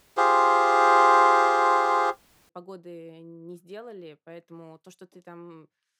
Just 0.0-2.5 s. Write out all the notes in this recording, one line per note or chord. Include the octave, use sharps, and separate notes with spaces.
F4 G4 G#4 C5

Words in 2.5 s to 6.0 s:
погоды не сделали, поэтому то, что ты там,